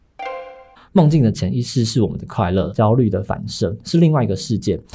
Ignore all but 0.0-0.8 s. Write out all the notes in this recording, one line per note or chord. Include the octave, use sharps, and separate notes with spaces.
C5 F5 G5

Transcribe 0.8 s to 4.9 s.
梦境的潜意识是我们的快乐，焦虑的反射是另外一个世界。